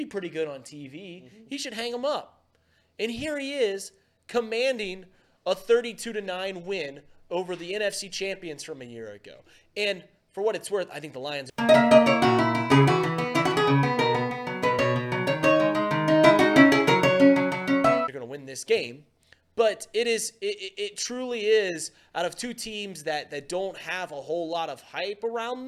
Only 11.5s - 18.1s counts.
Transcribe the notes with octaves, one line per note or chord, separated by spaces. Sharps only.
A#3
D#5
A#3 E5
A#3 D#5
E4 C#5
A#2 F#4
E4
E4
C#3 G#4
E3 F#4
E3
B3
E3 E4
F#4
E3
G#4
C#3
B3
B2 A#4
B3
B3
F#3
B2 B4
B2 C#5
B2
F#3
D#3 C#5
D#4 C#5
G#3
G#3
D#3
D#4
G#3 E4
D#4 F#4
C#4 E4
E4 G#4
F#3 A#4
F#3 C#5
C#4
F#3
F#3
C#4
B3 E5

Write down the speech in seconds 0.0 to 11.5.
be pretty good on TV. He should hang him up." And here he is, commanding a 32 to 9 win over the NFC champions from a year ago. And for what it's worth, I think the Lions